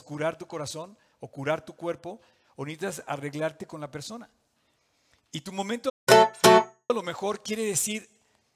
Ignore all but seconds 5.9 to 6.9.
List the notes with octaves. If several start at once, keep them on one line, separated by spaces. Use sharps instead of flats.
F#3 A3 F#4 A4
F#3 A3 F#4 A4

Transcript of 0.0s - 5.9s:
curar tu corazón o curar tu cuerpo, o necesitas arreglarte con la persona. Y tu momento